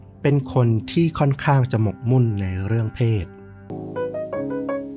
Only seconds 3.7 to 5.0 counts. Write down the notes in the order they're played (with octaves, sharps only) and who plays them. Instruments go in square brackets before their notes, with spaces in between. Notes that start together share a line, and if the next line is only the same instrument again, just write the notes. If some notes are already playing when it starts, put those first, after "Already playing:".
Already playing: [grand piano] G#1 G#2 D#3 F#3
[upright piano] B4
D#5
[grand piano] C#2 C#3 G#3 D#4 [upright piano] C#5
[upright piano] B4
C#5